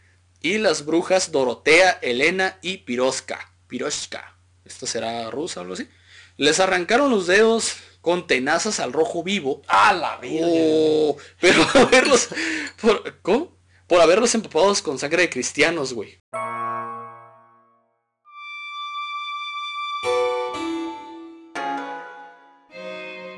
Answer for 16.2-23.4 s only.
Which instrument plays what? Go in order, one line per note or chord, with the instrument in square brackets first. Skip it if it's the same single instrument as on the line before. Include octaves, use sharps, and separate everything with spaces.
[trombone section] A#2 [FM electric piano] E5 C#6
[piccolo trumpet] D6
[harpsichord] F#4 A4 B4
D4 E4
[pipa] F3 C#4 G#4
B4
[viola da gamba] F#3 D#4 C5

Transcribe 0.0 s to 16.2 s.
Y las brujas Dorotea, Elena y Piroska. Piroska. Esto será rusa o algo así. Les arrancaron los dedos con tenazas al rojo vivo. A la virga. Oh, pero verlos. ¿Cómo? Por haberlos empapados con sangre de cristianos, güey.